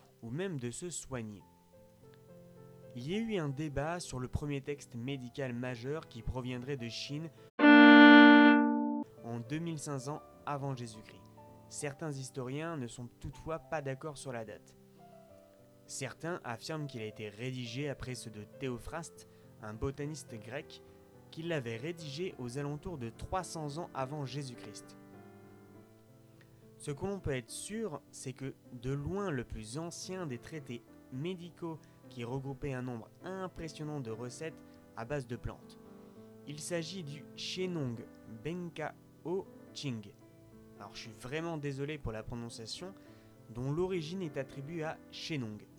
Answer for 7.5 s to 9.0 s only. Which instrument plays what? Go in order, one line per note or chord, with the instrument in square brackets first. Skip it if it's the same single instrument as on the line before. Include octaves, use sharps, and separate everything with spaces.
[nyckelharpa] A#3 D4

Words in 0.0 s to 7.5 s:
ou même de se soigner. Il y a eu un débat sur le premier texte médical majeur qui proviendrait de Chine